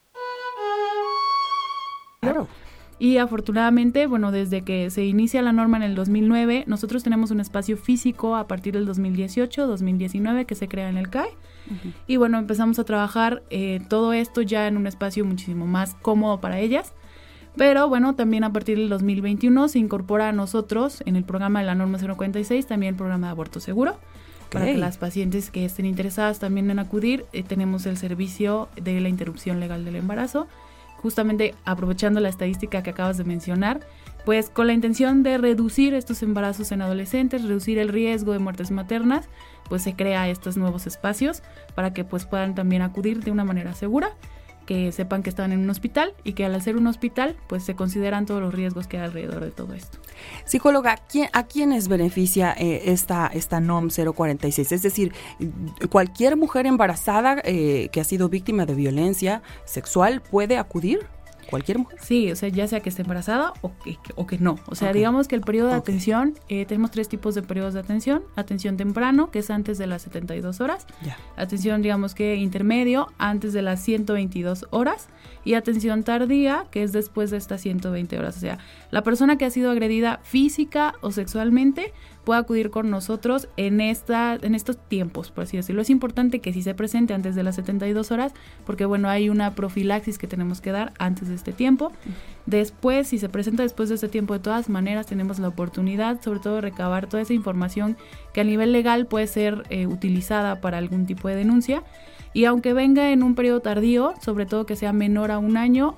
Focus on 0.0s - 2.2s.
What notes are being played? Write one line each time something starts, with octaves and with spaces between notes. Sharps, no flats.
B4
G#4
C#6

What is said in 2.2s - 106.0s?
Claro. Y afortunadamente, bueno, desde que se inicia la norma en el 2009, nosotros tenemos un espacio físico a partir del 2018, 2019 que se crea en el CAE. Y bueno, empezamos a trabajar eh, todo esto ya en un espacio muchísimo más cómodo para ellas. Pero bueno, también a partir del 2021 se incorpora a nosotros en el programa de la norma 046 también el programa de aborto seguro. Para que las pacientes que estén interesadas también en acudir, eh, tenemos el servicio de la interrupción legal del embarazo justamente aprovechando la estadística que acabas de mencionar, pues con la intención de reducir estos embarazos en adolescentes, reducir el riesgo de muertes maternas, pues se crea estos nuevos espacios para que pues puedan también acudir de una manera segura que sepan que están en un hospital y que al hacer un hospital pues se consideran todos los riesgos que hay alrededor de todo esto. Psicóloga, ¿a quiénes beneficia eh, esta, esta NOM 046? Es decir, ¿cualquier mujer embarazada eh, que ha sido víctima de violencia sexual puede acudir? ¿Cualquier mujer? Sí, o sea, ya sea que esté embarazada o que, o que no. O sea, digamos que el periodo de atención, eh, tenemos tres tipos de periodos de atención. Atención temprano, que es antes de las 72 horas. Atención, digamos que intermedio, antes de las 122 horas. Y atención tardía, que es después de estas 120 horas. O sea, la persona que ha sido agredida física o sexualmente puede acudir con nosotros en, esta, en estos tiempos, por así decirlo. Es importante que si se presente antes de las 72 horas, porque bueno, hay una profilaxis que tenemos que dar antes de este tiempo. Después, si se presenta después de este tiempo, de todas maneras tenemos la oportunidad, sobre todo, de recabar toda esa información que a nivel legal puede ser eh, utilizada para algún tipo de denuncia. Y aunque venga en un periodo tardío, sobre todo que sea menor a un año,